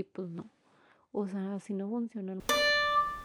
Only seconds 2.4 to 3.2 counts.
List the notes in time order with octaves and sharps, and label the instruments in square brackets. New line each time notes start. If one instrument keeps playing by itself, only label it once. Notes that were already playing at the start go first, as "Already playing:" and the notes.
[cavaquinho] D5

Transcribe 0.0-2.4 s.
pues no. O sea así no funciona el